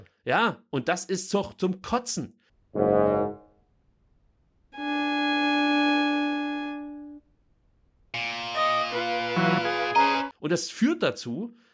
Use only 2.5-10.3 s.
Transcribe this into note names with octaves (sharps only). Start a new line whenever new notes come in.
F#1 G#2
D4 G#5
A#2
D#5
F4 B4
E3 F#3
G#4
C#4 B4 C5 D#5 A#5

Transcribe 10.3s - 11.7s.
Und das führt dazu,